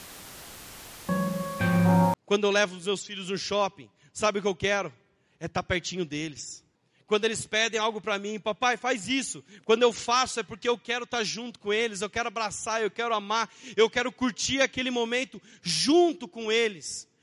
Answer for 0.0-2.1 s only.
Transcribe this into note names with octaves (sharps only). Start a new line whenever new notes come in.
E3 F#3 G#3 C#5
G#2 B2 F3 G5
F#3 C#4